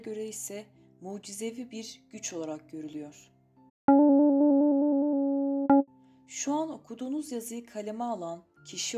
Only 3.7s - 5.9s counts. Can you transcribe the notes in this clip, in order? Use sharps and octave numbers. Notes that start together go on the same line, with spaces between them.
C#4
D4
C#4
D4
C#4
D4
C#4
D4
C#4
D4
C#4
D4
C#4
C#4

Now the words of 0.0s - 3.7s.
göre ise mucizevi bir güç olarak görülüyor.